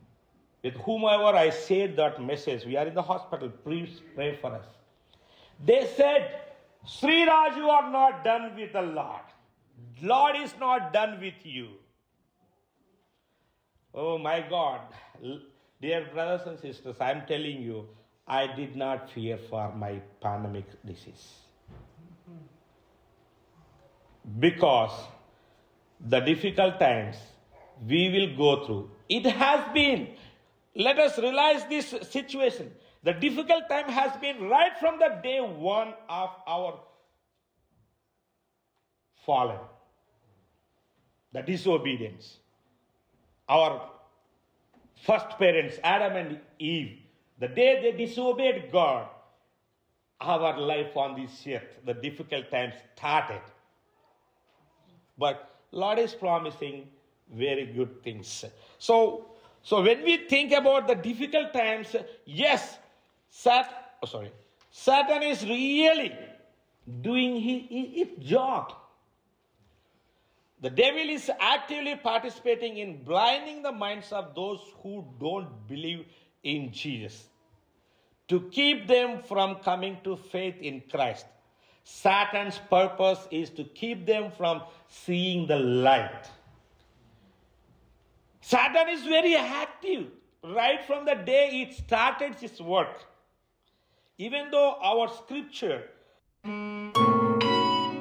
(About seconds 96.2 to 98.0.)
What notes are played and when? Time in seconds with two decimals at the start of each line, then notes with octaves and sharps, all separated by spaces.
96.44 G#3
96.95 A2 C3 A#3 A#4 C#6
97.42 C#4 D#4 F#4 B5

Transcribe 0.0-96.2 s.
with whomever I said that message, we are in the hospital, please pray for us. They said, Sri Raj, you are not done with the Lord. Lord is not done with you. Oh my God. Dear brothers and sisters, I am telling you, I did not fear for my pandemic disease because the difficult times we will go through. It has been, let us realize this situation. The difficult time has been right from the day one of our fallen, the disobedience. Our first parents, Adam and Eve, the day they disobeyed God, our life on this earth, the difficult times started. But Lord is promising very good things. So, so when we think about the difficult times, yes, Sat, oh sorry, Satan is really doing his, his job. The devil is actively participating in blinding the minds of those who don't believe in Jesus to keep them from coming to faith in Christ. Satan's purpose is to keep them from seeing the light. Satan is very active right from the day it started his work. Even though our scripture,